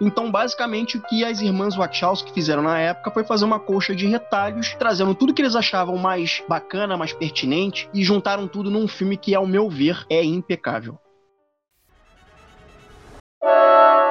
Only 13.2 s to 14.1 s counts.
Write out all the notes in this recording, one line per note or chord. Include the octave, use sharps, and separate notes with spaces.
D4 E4 F#4 C#5 D#5 E5